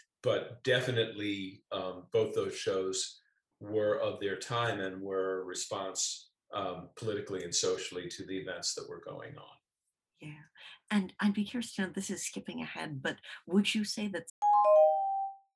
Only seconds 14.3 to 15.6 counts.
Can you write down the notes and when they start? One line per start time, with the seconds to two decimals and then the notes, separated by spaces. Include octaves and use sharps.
14.42 G#5
14.53 C6
14.65 D#5
14.76 G5